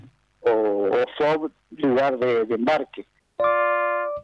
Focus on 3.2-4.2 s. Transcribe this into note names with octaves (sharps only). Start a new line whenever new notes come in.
F4 D5 D6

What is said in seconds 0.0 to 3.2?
o, o FOB lugar de, de embarque.